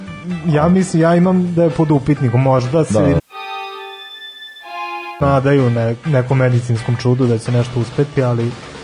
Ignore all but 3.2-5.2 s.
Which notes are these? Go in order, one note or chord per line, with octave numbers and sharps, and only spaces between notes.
G4 A4 D#6
A6
F4 G#5